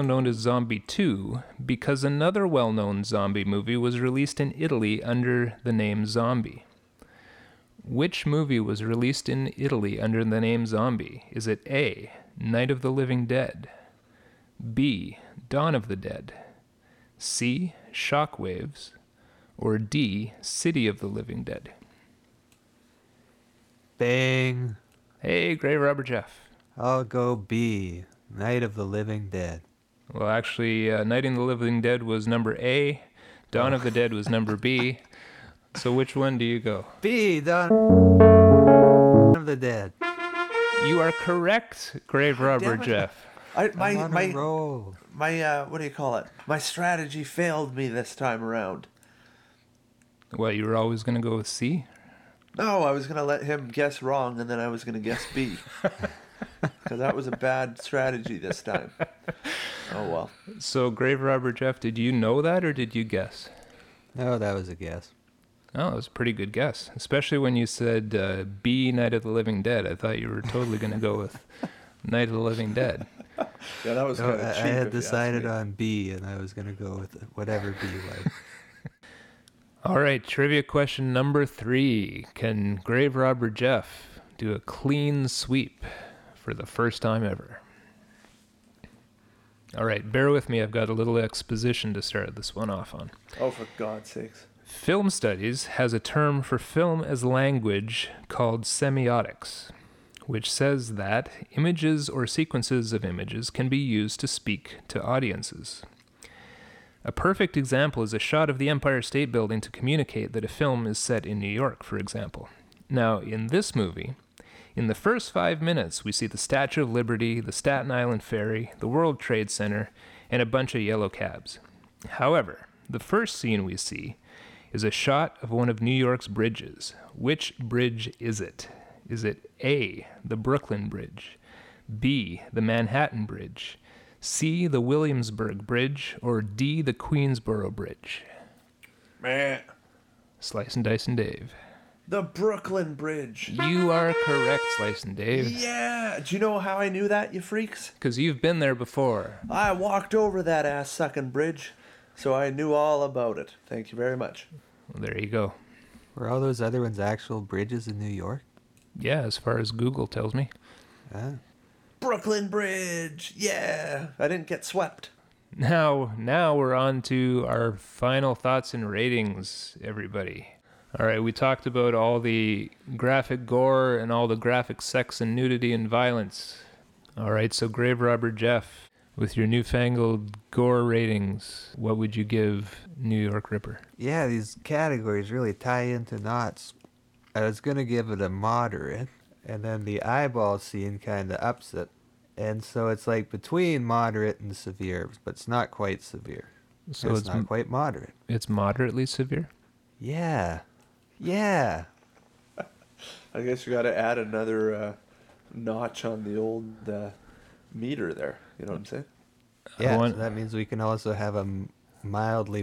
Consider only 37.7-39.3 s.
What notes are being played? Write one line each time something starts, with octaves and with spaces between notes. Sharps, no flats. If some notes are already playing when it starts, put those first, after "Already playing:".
Already playing: A3
F#2
A3
C#3
C#4
C#3
A2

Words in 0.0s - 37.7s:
known as Zombie 2, because another well known zombie movie was released in Italy under the name Zombie. Which movie was released in Italy under the name Zombie? Is it A. Night of the Living Dead, B. Dawn of the Dead, C. Shockwaves, or D. City of the Living Dead? Bang. Hey, Grave Robber Jeff. I'll go B. Night of the Living Dead. Well, actually, uh, Night in the Living Dead was number A, Dawn of the Dead was number B. So which one do you go? B. Dawn